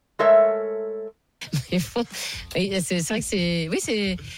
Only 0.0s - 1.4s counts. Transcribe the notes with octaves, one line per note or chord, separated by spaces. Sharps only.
G#3 A3 A4 A#4 C#5 E5